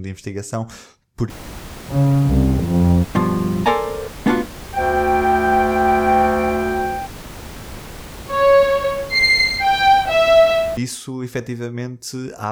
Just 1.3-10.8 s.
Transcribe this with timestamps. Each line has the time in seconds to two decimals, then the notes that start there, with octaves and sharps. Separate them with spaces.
1.92 C#3
2.29 C2
2.64 F2
3.15 G2 B2 F3
3.66 A4 A#4 C5 D5 G#5 A#5
4.26 A3 B3 D4 D#4 F4 F#4
4.74 D2 G5
8.31 C#5
9.12 C7
9.62 G5
10.10 E5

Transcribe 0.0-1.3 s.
de investigação por